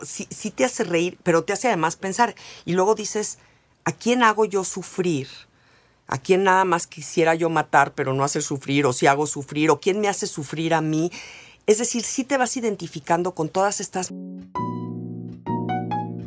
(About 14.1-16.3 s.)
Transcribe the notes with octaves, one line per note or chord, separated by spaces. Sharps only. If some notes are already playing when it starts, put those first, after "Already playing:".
Already playing: F#3 C#4 G#4
A#2 F3 B3 D#4 F#4 B5
A#2 F3 B3 D#4 F#4 A#5
F#5
G#5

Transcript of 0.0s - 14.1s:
sí, sí te hace reír, pero te hace además pensar. Y luego dices, ¿a quién hago yo sufrir? ¿A quién nada más quisiera yo matar, pero no hacer sufrir? ¿O si hago sufrir? ¿O quién me hace sufrir a mí? Es decir, sí te vas identificando con todas estas